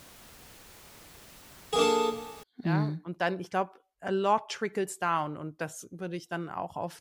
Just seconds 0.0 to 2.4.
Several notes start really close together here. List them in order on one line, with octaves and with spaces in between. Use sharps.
G#4 A#3 D4 A4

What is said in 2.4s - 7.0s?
Ja, mhm. und dann, ich glaube, a lot trickles down und das würde ich dann auch auf